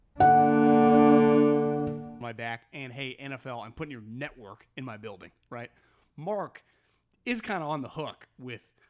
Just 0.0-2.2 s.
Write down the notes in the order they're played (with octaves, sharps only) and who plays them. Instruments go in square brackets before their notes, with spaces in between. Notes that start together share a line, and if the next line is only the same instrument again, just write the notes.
[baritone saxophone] D3 [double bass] A#3 D4 [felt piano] F#5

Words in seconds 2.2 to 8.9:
my back and hey nfl i'm putting your network in my building right? Mark is kind of on the hook with